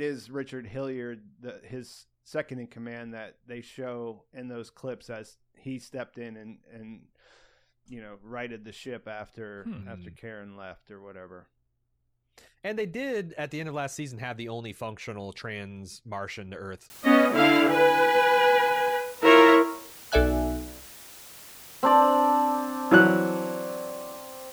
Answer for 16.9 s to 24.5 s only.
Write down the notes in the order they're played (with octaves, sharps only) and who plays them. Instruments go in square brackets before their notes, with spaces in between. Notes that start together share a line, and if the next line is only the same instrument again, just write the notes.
[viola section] B3 C#4 D#5
D3 E4 F5
[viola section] B4 [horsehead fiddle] G#5
[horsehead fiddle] E4 C#5 [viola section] F4 A#4 E5
[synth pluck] B1 A4 D5 E5 G#5 F#6
[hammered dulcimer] C4 D4 D5
[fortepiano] E3 F#3 F#6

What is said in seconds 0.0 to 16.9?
is Richard Hilliard, the, his second in command, that they show in those clips as he stepped in and and you know righted the ship after hmm. after Karen left or whatever. And they did at the end of last season have the only functional trans Martian to Earth